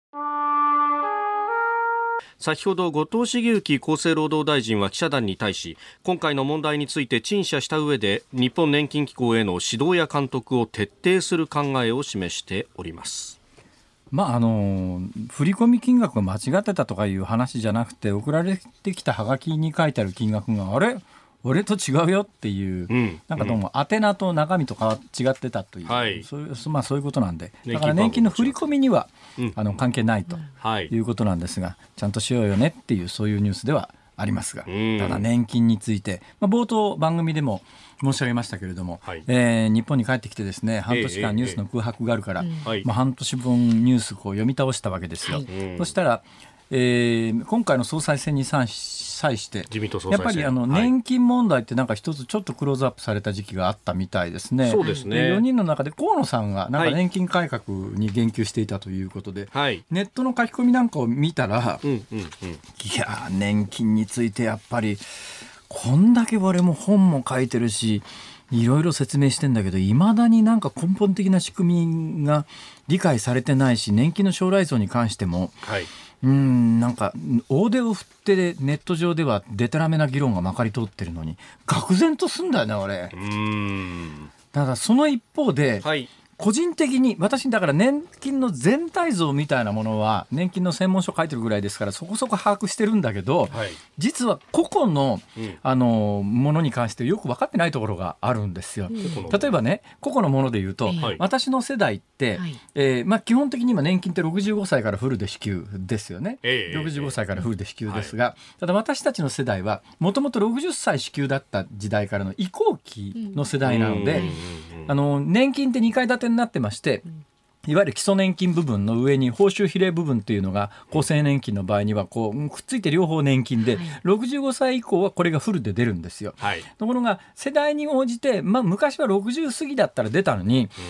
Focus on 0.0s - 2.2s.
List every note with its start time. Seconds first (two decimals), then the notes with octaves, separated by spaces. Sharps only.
0.15 D4
1.03 G#4
1.48 A#4